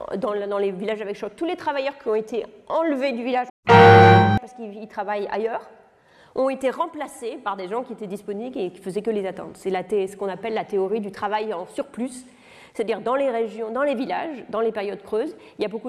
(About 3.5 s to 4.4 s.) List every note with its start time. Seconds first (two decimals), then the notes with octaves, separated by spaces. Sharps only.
3.69 G#2 F3 F#3 A#4 F5 G5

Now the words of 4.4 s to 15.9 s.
parce qu'ils travaillent ailleurs, ont été remplacés par des gens qui étaient disponibles et qui faisaient que les attendre. C'est ce qu'on appelle la théorie du travail en surplus. C'est-à-dire dans les régions, dans les villages, dans les périodes creuses, il y a beaucoup